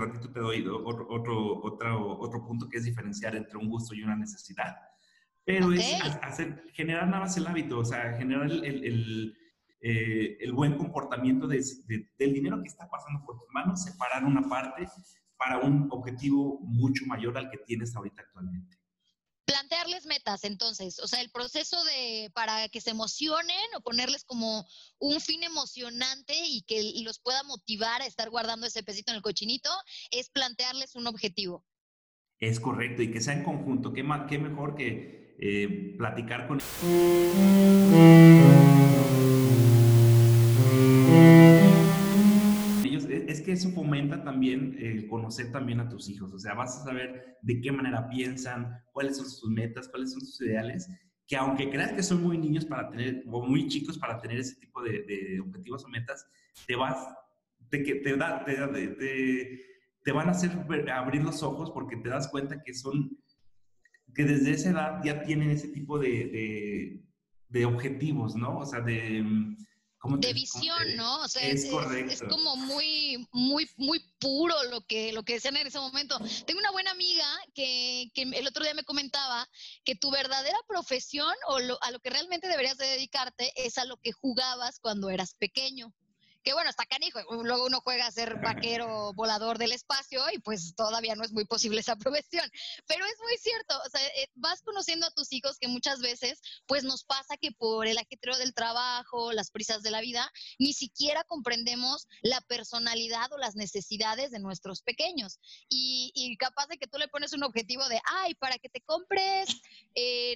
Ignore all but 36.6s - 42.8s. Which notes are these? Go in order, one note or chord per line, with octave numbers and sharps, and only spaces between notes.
F3
G3
E3
C#3
C3
A#2
C3
E3
G3
G#3